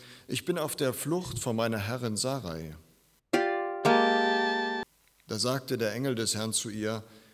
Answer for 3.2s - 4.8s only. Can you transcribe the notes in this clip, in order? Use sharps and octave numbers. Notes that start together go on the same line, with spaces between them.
F4 G4 D5
G#3 A#3 G4 A5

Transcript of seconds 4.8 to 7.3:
Da sagte der Engel des Herrn zu ihr,